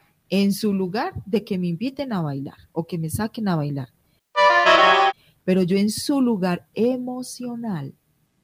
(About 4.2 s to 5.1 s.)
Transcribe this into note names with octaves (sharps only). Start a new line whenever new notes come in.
B4 D5
F4
F#3 E4 D#5
F#4 G4 C#5
G4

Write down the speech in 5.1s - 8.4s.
Pero yo en su lugar emocional